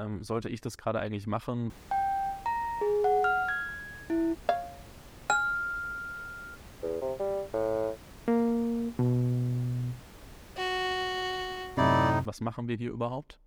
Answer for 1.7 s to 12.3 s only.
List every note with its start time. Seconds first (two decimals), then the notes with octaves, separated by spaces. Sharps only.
1.91 G5
2.46 A#5
2.81 G#4
3.04 F#5
3.24 F6
3.48 G#6
4.10 E4
4.49 C#5 F5
5.30 G#5 F6
6.83 E2
7.01 C3
7.20 G3
7.53 A2
8.28 A#3
8.99 B2
10.57 F#4
11.77 F#2 A2 C3 D#4 E4 D5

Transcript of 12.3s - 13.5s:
Was machen wir hier überhaupt?